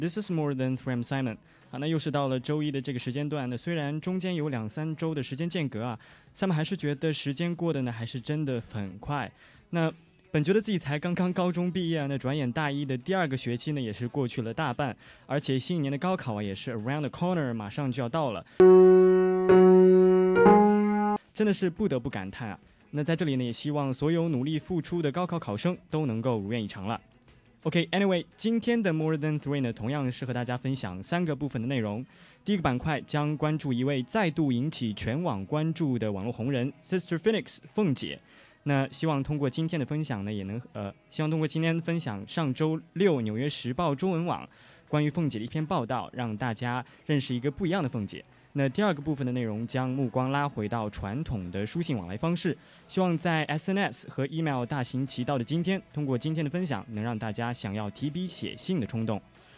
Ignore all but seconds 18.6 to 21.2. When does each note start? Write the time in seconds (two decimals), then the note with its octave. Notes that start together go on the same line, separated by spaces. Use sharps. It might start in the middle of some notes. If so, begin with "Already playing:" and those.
Already playing: F#3 F#4
19.49 F#3 F#4
20.36 A#4
20.45 G#3 G#4